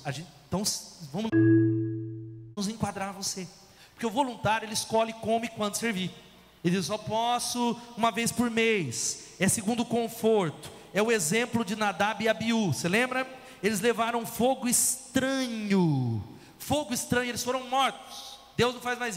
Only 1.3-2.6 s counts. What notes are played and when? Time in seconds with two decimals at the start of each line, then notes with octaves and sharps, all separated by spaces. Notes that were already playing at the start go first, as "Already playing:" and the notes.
1.32 A#2 E4 G#6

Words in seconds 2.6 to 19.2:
nos enquadrar você. Porque o voluntário ele escolhe como e quando servir. Ele só posso uma vez por mês. É segundo conforto. É o exemplo de Nadab e Abiú. Você lembra? Eles levaram fogo estranho. Fogo estranho, eles foram mortos. Deus não faz mais